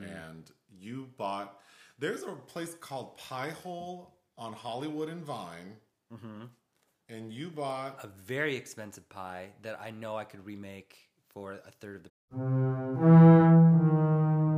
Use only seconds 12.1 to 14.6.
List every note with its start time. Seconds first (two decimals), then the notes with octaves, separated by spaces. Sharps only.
12.33 C3
12.98 E3
13.72 D#3